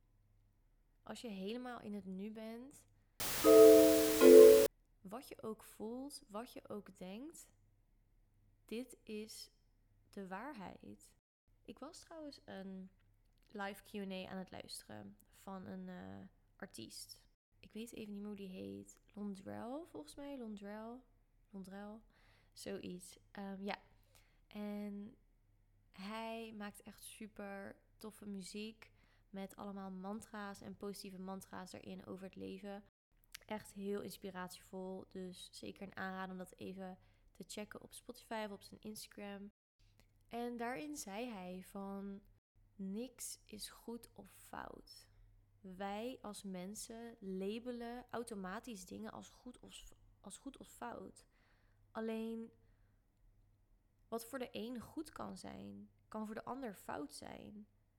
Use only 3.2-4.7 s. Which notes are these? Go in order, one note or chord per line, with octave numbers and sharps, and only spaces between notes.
D#4 A4 C5 E5
C4 F4 A4 B4 C#5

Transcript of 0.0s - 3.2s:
Als je helemaal in het nu bent,